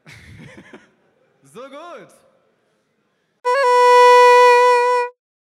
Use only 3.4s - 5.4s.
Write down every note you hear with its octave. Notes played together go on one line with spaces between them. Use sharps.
B4
C#5
B4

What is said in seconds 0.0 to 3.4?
so gut.